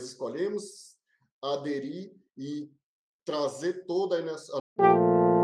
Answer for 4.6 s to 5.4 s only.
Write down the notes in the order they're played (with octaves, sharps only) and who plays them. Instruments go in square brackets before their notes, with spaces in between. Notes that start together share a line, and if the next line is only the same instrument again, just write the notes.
[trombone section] A#2 F3 A3 G4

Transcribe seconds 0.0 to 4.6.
escolhemos aderir e trazer toda a